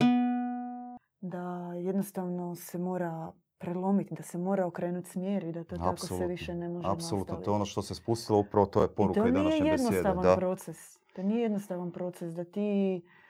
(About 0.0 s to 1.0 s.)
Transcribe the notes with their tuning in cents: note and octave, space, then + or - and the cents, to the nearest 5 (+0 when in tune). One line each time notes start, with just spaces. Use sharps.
B3 -10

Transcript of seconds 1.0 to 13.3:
da jednostavno se mora prelomiti, da se mora okrenuti smjer i da to tako se više ne može Apsolutno, to nastaviti. je ono što se spustilo, upravo to je I poruka to i nije današnje besjede. jednostavan Da, proces. To nije jednostavan proces da ti